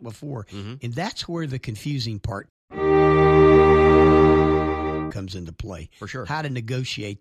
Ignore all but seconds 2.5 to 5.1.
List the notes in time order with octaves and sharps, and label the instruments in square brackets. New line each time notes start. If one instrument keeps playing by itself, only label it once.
[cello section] D#2 D#3 G4